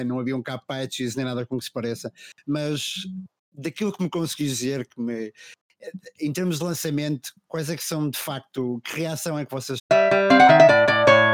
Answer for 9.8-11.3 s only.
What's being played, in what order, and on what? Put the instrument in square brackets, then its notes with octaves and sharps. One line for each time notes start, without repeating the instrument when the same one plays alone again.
[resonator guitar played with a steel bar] G3 E5
G3
C4 F5
F#5
D#3 E5
E5
A2 D5
A2 D5
A2 C#5